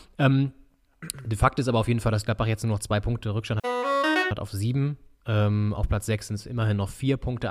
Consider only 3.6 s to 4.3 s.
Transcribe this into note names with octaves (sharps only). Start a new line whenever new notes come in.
B3
C#4
D#4
F#4